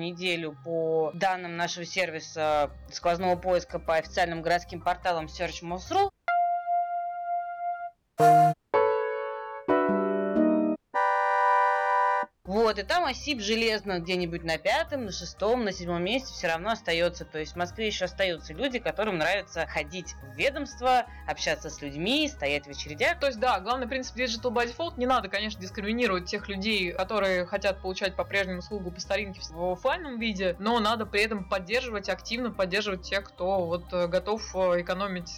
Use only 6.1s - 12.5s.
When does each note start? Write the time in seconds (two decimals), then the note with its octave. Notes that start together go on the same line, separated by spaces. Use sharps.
6.28 F5
8.20 D#3 F5
8.74 A4 B4 C#5
9.68 D4 F#4 B4 D5 E5
9.89 G3
10.36 A#3 D#4 D#5
10.95 B4 D5 G5 A#5 B5